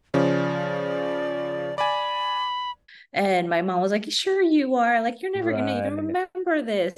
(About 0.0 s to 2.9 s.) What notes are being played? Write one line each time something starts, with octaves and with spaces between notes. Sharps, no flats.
C#3 F3 C#4 D5
D5 G#5 B5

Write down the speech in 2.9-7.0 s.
And my mom was like, sure you are. Like, you're never right. gonna even remember this.